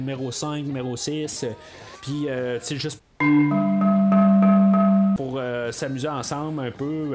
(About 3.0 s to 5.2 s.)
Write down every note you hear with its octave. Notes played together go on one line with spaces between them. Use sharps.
D3 D4
G3
G3
G3
G3
G3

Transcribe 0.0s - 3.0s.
numéro 5, numéro 6. Puis, euh, c'est juste